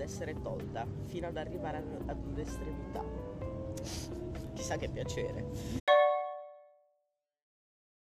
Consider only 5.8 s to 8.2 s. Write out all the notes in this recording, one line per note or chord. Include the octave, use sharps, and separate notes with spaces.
D5 F#5 C#6